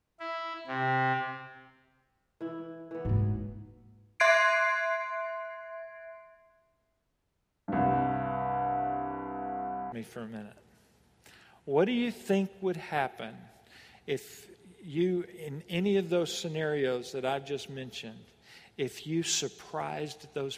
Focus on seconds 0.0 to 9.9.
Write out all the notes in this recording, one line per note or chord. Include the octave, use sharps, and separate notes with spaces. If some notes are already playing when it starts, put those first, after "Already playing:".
E4
C3
E3 E4
E3 B3
G#2 F#3 A#3
E5 C6 F#6 G#6 C7 D7
C2 G2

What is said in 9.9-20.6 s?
me for a minute. What do you think would happen if you, in any of those scenarios that I've just mentioned, if you surprised those